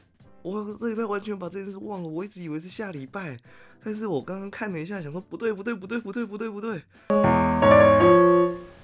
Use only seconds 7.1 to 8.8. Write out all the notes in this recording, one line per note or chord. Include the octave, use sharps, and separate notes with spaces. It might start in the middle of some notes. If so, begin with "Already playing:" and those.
Already playing: G#3 C#5
E2
G#2 C#5
D5
C#5
F3 C#5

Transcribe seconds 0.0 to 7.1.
我这礼拜完全把这件事忘了，我一直以为是下礼拜，但是我刚刚看了一下，想说不对不对不对不对不对不对，